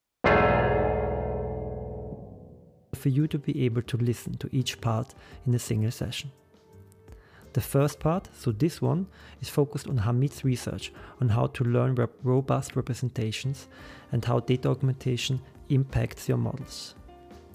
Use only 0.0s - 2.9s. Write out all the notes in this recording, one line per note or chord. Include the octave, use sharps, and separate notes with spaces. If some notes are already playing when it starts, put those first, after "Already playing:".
B1 E2 G#2 A3 F4 G#4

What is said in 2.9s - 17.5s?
for you to be able to listen to each part in a single session. The first part, so this one, is focused on Hamid's research on how to learn rep robust representations and how data augmentation impacts your models.